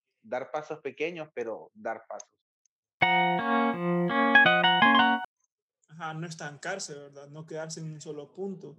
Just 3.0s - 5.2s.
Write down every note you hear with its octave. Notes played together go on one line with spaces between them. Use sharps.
F3 F#5 A#5
A#3 C#4
F3
A#3 C#4
G#5
F3 D#5 F#5
F#5 A#5
A#3 C#4 G#5 C6
C6
F#5 A#5